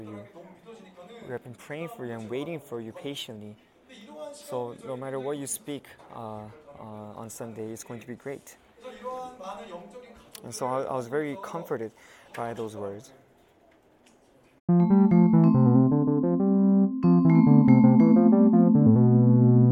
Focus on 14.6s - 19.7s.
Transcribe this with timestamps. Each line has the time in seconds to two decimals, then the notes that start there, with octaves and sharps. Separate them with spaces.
14.69 F3
14.80 A3
14.90 G3
15.11 F3 A3
15.33 E3
15.44 C4
15.54 C3
15.66 B2
15.75 C3
15.91 D3
16.07 D3
16.23 F3
16.40 G3
17.03 F3 C4
17.25 E3 A3
17.35 B3
17.46 D3
17.67 C3 A3
17.84 C3
18.00 E3 A3
18.16 F3
18.32 G3
18.53 F3
18.75 D3
18.86 A2
18.96 B2